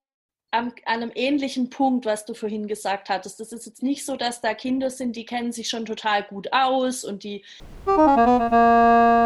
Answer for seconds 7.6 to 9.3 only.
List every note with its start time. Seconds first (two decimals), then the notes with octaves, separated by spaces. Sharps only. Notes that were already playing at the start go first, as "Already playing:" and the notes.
7.87 G4
7.97 D#4
8.06 C#4
8.16 A#3
8.26 B3
8.39 A#3
8.51 A#3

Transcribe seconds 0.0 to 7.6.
an einem ähnlichen Punkt, was du vorhin gesagt hattest. Das ist jetzt nicht so, dass da Kinder sind, die kennen sich schon total gut aus und die